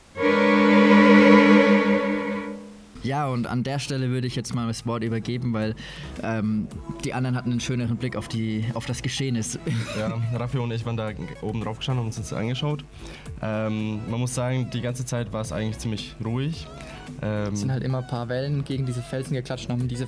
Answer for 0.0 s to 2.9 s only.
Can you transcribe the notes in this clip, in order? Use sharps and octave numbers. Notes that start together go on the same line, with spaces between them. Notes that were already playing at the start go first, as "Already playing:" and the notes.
G#3 D4 A#4 B4 C#5